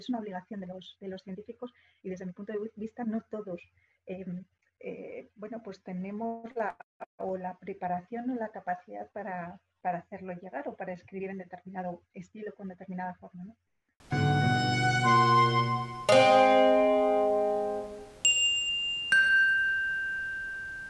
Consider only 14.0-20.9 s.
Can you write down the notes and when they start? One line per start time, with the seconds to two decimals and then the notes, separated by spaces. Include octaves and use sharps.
14.12 B1 G#2 D3 F#5
14.42 G1 B2 F#4
15.04 A#2 C6
16.09 G#3 C4
18.25 F7
19.12 G6